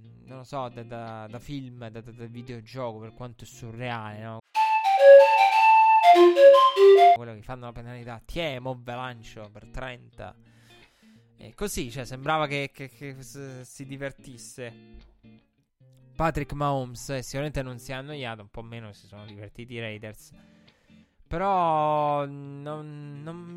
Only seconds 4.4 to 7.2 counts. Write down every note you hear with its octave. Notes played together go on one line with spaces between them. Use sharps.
A5
G5
C#5
A5
G5
A5
F5
F4
C#5
C6
G4
F5